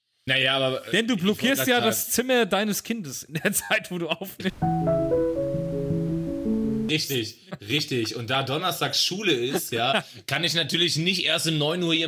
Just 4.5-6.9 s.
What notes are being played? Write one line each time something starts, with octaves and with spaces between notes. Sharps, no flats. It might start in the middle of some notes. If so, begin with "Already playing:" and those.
E3 F#5
C#3
E5
E4
B4
E4
C#3 C#5
E3
C#3
E3
E4
C#4
A3
C#3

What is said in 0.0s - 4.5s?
Naja, aber. Denn du blockierst ja das Zimmer deines Kindes in der Zeit, wo du aufnimmst.